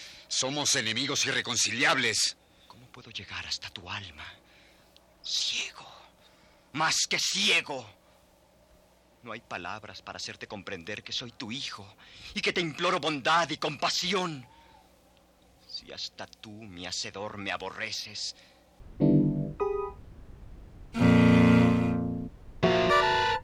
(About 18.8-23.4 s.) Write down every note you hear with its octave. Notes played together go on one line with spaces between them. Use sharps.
D3 D#3 G3 B3 D4 E4
G4 G#4 B5 D#6
F2 A#2
F3 A#3 F#4 E5
A#4 B4 D5 D6
A5